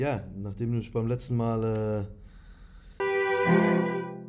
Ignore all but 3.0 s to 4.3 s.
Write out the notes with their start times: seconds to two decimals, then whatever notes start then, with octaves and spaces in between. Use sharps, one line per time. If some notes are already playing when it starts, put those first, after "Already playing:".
Already playing: G4 B4
3.45 C3 F3 G#3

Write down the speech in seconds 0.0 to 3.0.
Ja, nachdem du mich beim letzten Mal äh,